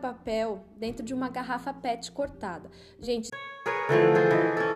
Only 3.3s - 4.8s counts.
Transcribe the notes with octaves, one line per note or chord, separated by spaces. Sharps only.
C#5
G#4 A#4 B4 C#5
D3 E3 F3 A3
G#4 A4 C5
E3 D#5
C#4 A4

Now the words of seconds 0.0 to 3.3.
o papel dentro de uma garrafa PET cortada. Gente,